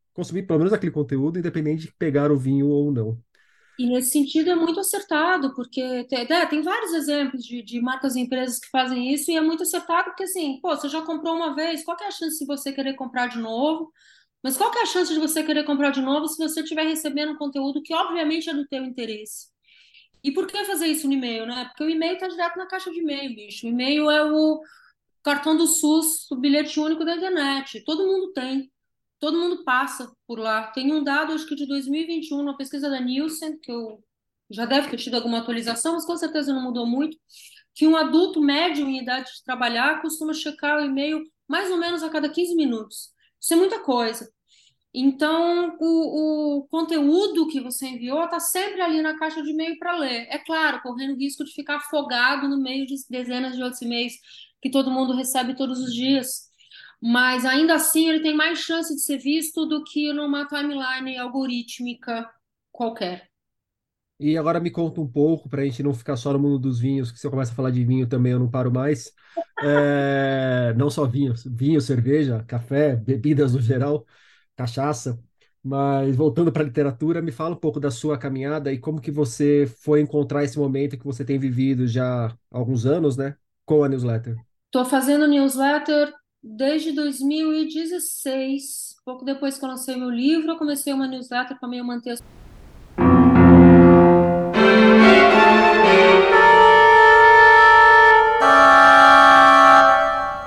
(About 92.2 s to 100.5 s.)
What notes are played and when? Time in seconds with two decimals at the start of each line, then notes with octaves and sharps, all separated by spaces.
92.98 B1 F2
93.35 F1 B1 F2 F3
94.55 G3 A3 C5
94.97 C#4 F#4 G4 E5 F5
95.28 G#3 A3 F4 A5
95.81 F#3 F#4 G4 A#4 D#5
96.31 A4 A#4 D5
98.41 C#4 D5 E5 G5